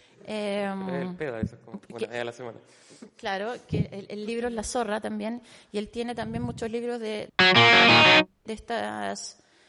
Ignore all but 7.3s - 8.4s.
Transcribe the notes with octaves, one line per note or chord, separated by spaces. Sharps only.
F#3
A#2 A#3
F#3
A#2 D#4
F#3